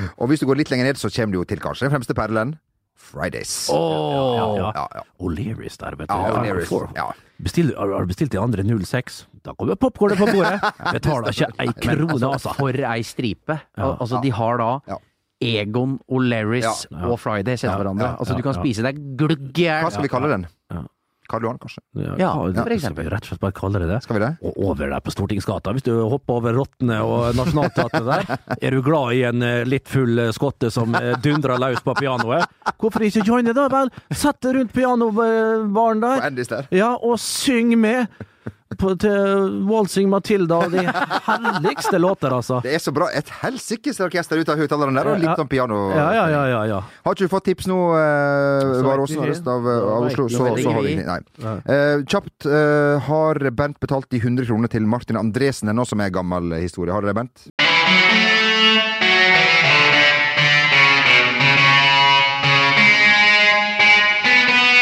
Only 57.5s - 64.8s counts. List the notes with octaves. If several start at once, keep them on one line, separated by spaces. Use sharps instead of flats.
D3
E3
F#3
A3
F#3
E3
C#3
D3
D3
D3
C#3
B2
C#3
C#3
C#3
G#3
G#3
B3
B3